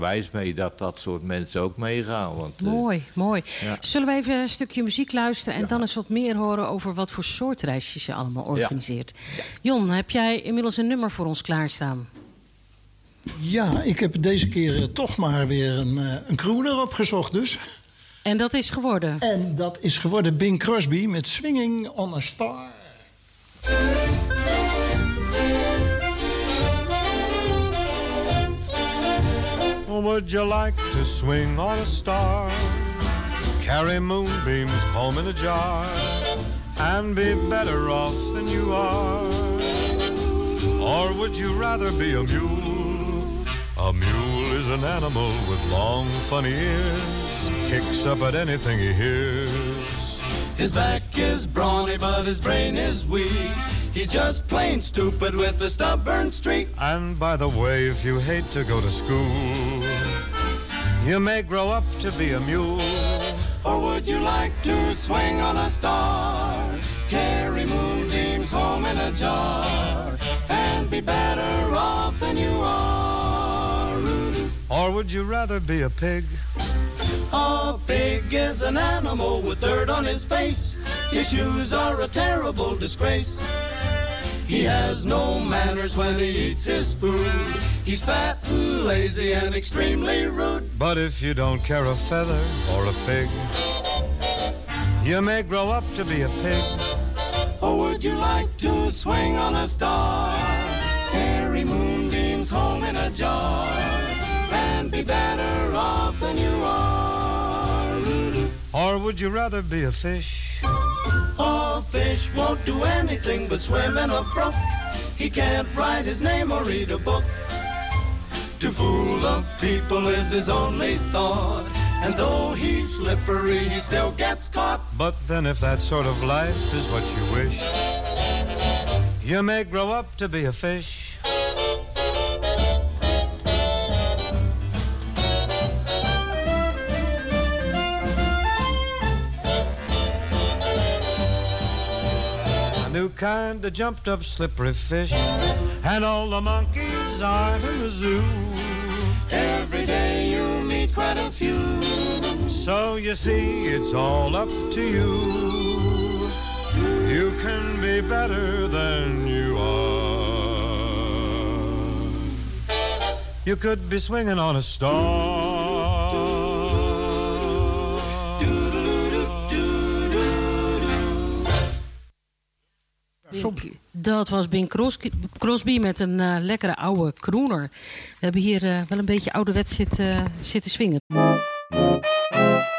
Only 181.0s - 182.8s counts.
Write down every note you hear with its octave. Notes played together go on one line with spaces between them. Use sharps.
D#3 G#3 C4 E4 G#4 D5
E2 C#3 F3 D#5
D#5
C3 F3 G#3 C4 E5